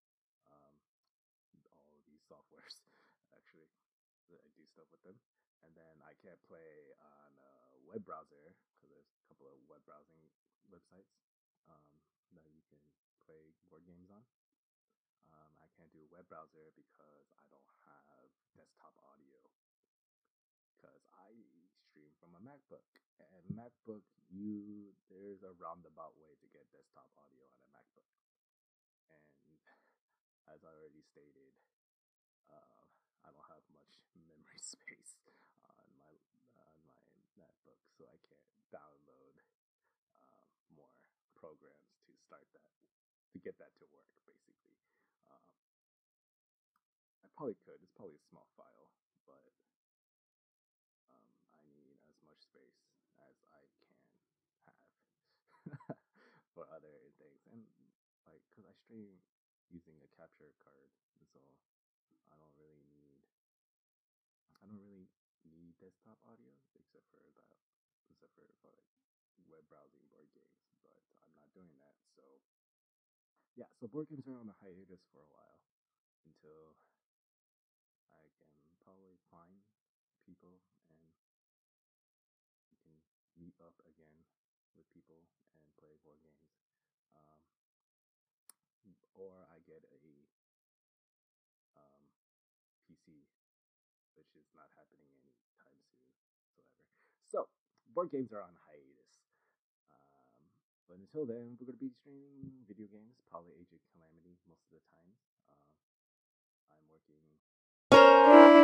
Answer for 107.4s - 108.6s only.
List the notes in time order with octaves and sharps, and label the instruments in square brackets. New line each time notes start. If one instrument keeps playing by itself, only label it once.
[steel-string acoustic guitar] C#4 A#4 C5
[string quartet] D4 E4